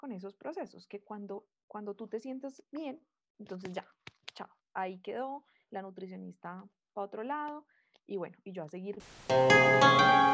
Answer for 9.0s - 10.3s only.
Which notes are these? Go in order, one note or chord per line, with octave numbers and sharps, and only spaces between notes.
C3
G#4
C#4
G5